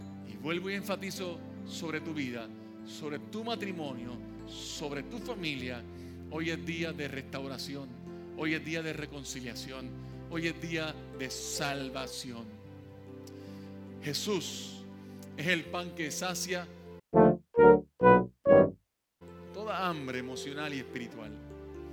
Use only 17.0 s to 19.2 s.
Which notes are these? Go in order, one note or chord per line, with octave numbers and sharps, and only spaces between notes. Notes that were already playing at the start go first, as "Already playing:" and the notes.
D#2 D3 F3 A3
D2 D3 F#3 A#4
B1 A#2 F#3 B3 B4
G#1 F#2 D#3 G3 B3 C#5